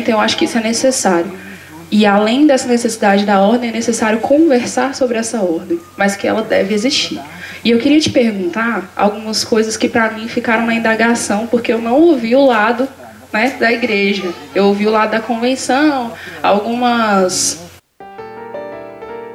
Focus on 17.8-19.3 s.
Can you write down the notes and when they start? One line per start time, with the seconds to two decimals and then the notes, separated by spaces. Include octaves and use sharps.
18.00 G3 G4
18.18 A#2 A4
18.36 A#3 E4 A#4
18.54 G3 D4 D5
18.72 A#2 E4 E5
18.90 E4
19.02 A4
19.09 A#3 A#4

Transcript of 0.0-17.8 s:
Então eu acho que isso é necessário. E além dessa necessidade da ordem, é necessário conversar sobre essa ordem, mas que ela deve existir. E eu queria te perguntar algumas coisas que para mim ficaram na indagação, porque eu não ouvi o lado da igreja. Eu ouvi o lado da convenção, algumas,